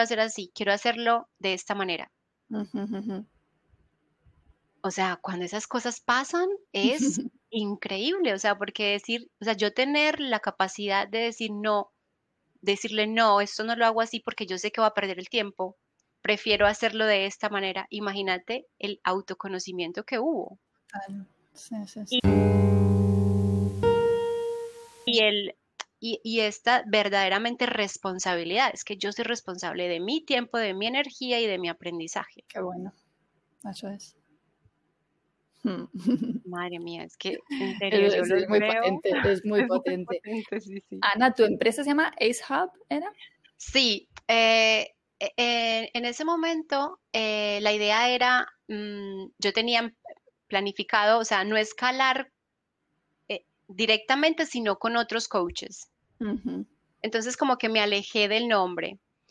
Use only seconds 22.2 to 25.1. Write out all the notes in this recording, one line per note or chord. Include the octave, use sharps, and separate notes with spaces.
G2 G#3
A#4